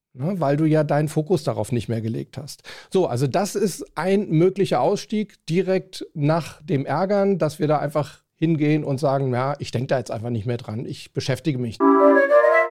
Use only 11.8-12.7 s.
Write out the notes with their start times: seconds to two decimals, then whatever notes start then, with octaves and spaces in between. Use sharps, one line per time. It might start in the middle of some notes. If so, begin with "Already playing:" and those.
Already playing: C#4 E4 G4
11.98 D5
12.13 C#5
12.27 F4 A#4 C#5 D5
12.42 D#5
12.50 E5